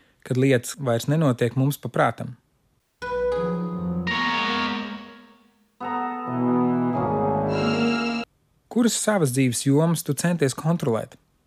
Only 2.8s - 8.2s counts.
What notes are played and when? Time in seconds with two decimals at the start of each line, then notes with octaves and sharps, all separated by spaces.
3.02 B1 B4
3.32 D#3 F3 F#3 G#4
3.73 F2 F3 F#3
4.07 G#3 A#3 B3 A#4 C#5
5.80 B3 A4 A#5
6.27 B2 E3 D#5
6.93 G#1 D2 A#3 C#4 G#4
7.47 A#3 E4 E6 F6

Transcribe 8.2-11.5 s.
Kuras savas dzīves jomas tu centies kontrolēt?